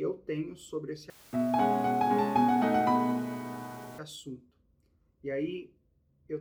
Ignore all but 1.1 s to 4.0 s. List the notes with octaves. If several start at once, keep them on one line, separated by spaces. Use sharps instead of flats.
B2 E5
G#5
G#3 C#4 F#5
B2 F#5
G#5
G#3 C#4
A5
B2 G#5
F#5
A3 D#4 F#5
F#5
B2 B5